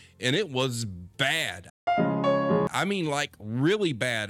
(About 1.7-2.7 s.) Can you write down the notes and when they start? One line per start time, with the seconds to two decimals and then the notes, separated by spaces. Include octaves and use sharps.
1.87 F5
1.97 C#3 F3 G#3 D#5
2.24 C#5
2.49 C#3 F3 G#3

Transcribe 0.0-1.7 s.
and it was bad.